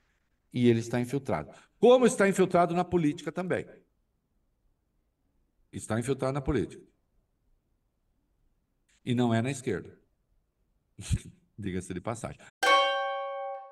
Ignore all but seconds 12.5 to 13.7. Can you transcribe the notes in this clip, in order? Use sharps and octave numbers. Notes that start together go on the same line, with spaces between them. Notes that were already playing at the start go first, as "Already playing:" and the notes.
C#5 G5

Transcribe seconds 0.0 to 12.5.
E ele está infiltrado. Como está infiltrado na política também. Está infiltrado na política. E não é na esquerda. Diga-se de passagem.